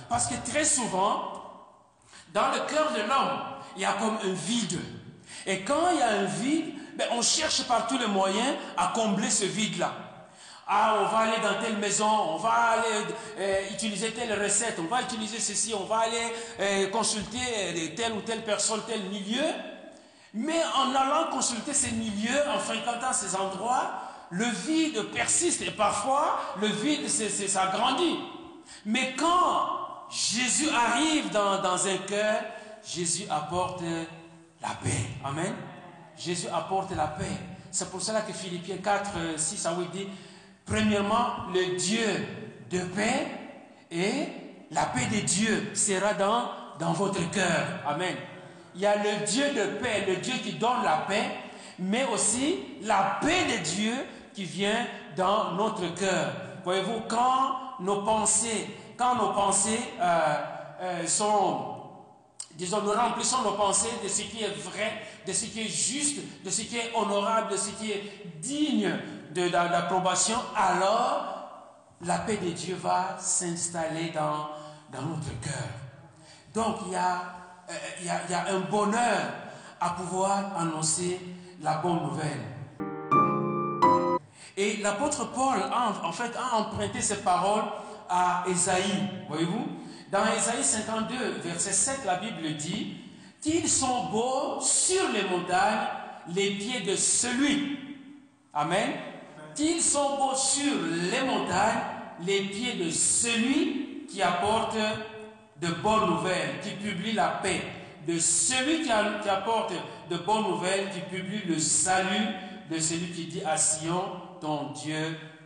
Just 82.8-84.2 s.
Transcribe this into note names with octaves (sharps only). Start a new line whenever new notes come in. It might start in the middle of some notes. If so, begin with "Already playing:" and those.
Already playing: D#3 G3 D4
D3 F3 G#3 D6
F3 C4 D#4 B5